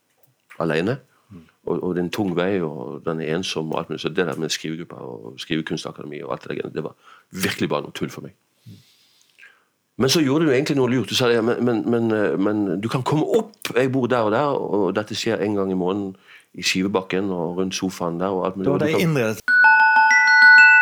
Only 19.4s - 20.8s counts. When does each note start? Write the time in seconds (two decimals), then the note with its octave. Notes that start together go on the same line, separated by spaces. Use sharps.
19.48 F#6
19.64 A5
19.80 A5
19.96 A5
20.11 B6
20.27 F#6
20.42 F#6
20.58 E7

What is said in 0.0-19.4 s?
alene. Og, og, det er en tung vei, og den er ensom. og alt mulig, så Det der med skrivegrupper og skrivekunstakademi og alt det der, det var virkelig bare noe tull for meg. Men så gjorde du egentlig noe lurt. Du sa det, men, men, men, eh, men, du kan komme opp. Jeg bor der og der, og dette skjer en gang i måneden. I skivebakken og rundt sofaen der. og alt mulig. Det var det jeg innredet.